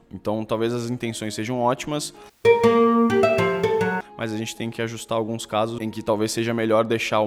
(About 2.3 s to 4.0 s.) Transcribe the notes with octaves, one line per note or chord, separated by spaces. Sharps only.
A#4
A#3
G4
E5
F3
A4
F#3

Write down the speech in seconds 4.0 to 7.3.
mas a gente tem que ajustar alguns casos em que talvez seja melhor deixar o